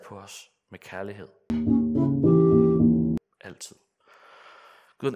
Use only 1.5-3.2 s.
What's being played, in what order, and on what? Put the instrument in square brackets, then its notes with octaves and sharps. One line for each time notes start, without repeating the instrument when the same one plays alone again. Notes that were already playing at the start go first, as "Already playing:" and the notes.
Already playing: [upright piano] D#2
[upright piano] D#2 [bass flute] C#4
[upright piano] C#3 [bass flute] E4
[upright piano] E3 [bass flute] G4
[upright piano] D#2
D#2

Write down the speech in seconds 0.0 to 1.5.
på os med kærlighed